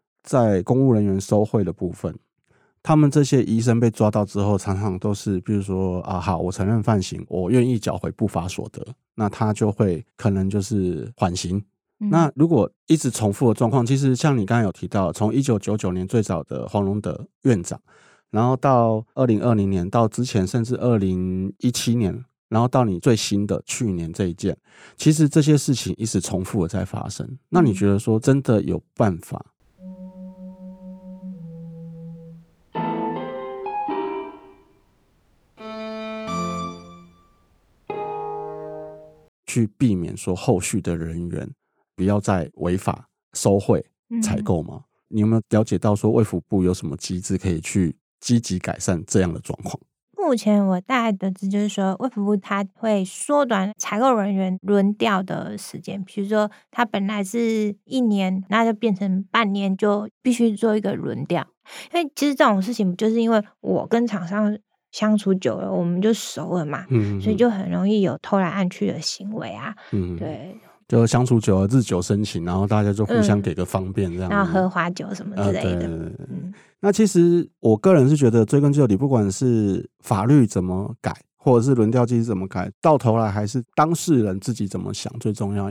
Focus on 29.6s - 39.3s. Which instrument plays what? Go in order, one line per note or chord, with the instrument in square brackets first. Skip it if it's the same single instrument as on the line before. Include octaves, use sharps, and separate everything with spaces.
[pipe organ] F#3
E3
[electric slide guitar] E3 F3 A3 B3 E4 A4
G4 C5
G#5
D#4 E4 G4
[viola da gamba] A3
[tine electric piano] F2 [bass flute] F3 [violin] D6
[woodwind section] D#3 [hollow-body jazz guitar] G#4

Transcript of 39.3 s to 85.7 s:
去避免说后续的人员不要再违法收贿采购吗？你有没有了解到说卫福部有什么机制可以去积极改善这样的状况？目前我大概得知就是说，卫福部他会缩短采购人员轮调的时间，比如说他本来是一年，那就变成半年，就必须做一个轮调。因为其实这种事情，就是因为我跟厂商相处久了，我们就熟了嘛，嗯，所以就很容易有偷来暗去的行为啊，嗯，对。就相处久了，日久生情，然后大家就互相给个方便，这样、嗯，然后喝花酒什么之类的。呃、对嗯、那其实我个人是觉得，追根究底，不管是法律怎么改，或者是轮调机制怎么改，到头来还是当事人自己怎么想最重要。